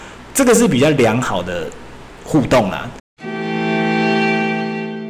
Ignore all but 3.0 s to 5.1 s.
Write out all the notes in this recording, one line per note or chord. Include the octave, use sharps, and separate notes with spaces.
E3 A3 G4